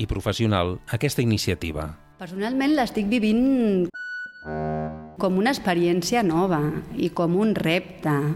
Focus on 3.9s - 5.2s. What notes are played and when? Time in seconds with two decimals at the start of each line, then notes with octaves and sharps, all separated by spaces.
3.94 F#6
4.43 D#2